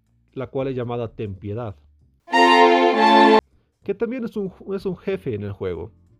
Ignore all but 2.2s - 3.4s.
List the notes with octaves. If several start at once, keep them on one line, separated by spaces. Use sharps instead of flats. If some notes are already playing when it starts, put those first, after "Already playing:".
C4 F4 A4 A#5
A3 C#4 F4 A5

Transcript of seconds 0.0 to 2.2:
la cual es llamada Ten Piedad,